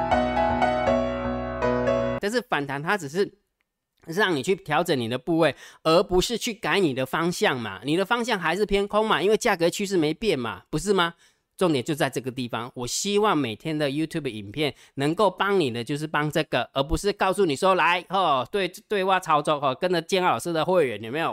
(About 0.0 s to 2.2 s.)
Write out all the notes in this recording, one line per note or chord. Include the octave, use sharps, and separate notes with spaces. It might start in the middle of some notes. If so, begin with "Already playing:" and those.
Already playing: B1 E3 E5 G#5 A5
B1 D#5 F#5
E5 G#5
B1
D#5 F#5
B1 C#5 E5
B1
B2 B4 D#5
C#5 E5
B2